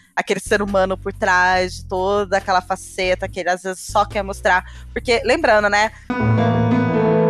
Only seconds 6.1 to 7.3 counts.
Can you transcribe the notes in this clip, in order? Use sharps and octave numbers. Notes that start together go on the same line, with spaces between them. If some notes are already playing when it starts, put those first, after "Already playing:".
Already playing: B3
A2
E3 A#3
A2
E3 B3
E3
A3
E3